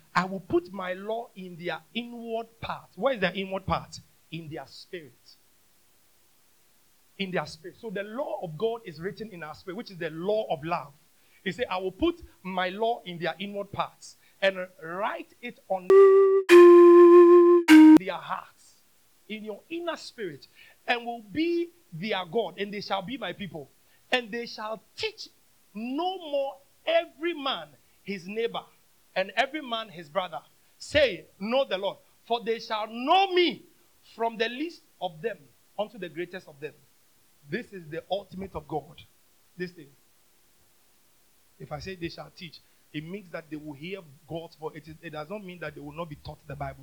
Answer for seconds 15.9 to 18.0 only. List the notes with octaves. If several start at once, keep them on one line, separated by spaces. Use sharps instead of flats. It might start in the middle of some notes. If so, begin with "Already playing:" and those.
Already playing: G4
F4
D#4